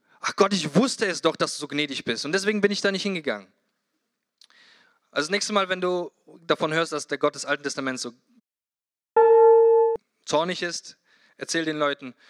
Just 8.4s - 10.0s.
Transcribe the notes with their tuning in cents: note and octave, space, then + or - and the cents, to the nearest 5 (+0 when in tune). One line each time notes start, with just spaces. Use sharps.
A#4 -35 A5 -20